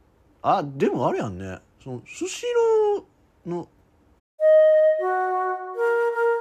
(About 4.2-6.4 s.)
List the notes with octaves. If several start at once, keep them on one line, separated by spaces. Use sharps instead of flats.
D#5
F#4
A#4
A#4